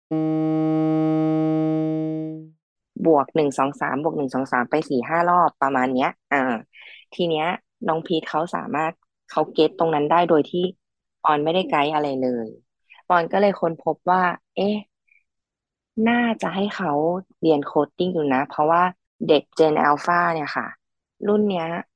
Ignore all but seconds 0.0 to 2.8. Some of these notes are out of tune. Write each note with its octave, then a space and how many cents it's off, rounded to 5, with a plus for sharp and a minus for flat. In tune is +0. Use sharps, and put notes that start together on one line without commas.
D#3 +20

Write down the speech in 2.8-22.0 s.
บวกหนึ่งสองสามบวกหนึ่งสองสามไปสี่ห้ารอบประมาณเนี้ยอ่าทีเนี้ยน้องพีทเขาสามารถ เขา get ตรงนั้นได้โดยที่ ปอนไม่ได้ไกด์อะไรเลยปอนก็เลยค้นพบว่าเอ๊ะน่าจะให้เขา เรียน coding อยู่นะ เพราะว่า เด็ก gen alpha เนี่ยค่ะ รุ่นเนี้ย